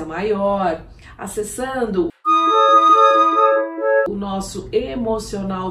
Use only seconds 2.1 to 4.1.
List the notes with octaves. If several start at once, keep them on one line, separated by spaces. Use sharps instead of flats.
E4 D#6
A4 C#5
E4
A4 C#5
E4
A4 C#5
E4
A4 C#5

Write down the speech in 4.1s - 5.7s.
o nosso emocional